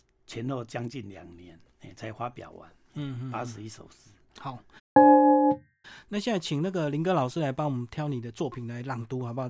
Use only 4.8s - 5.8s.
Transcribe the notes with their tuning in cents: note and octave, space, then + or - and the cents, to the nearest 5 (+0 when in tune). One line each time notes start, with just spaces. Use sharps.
D4 +0 C5 +0 G#5 +20